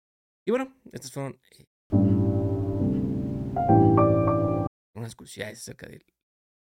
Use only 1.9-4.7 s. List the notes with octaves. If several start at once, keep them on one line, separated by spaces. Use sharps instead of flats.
A1 G2 E3 G3
D2 C3 G3
F5
A1 G2 E3 G4 G5
D5 D6
D5 D6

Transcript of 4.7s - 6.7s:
unas curiosidades acerca del